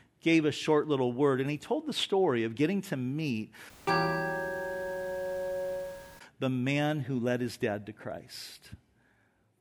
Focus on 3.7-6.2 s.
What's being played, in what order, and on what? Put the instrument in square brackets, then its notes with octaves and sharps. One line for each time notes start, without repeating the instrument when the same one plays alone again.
[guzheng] E2 G3 F4 [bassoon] F#3 [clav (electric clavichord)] G4 [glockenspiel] A#5 G6 G#6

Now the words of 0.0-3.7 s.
gave a short little word, and he told the story of getting to meet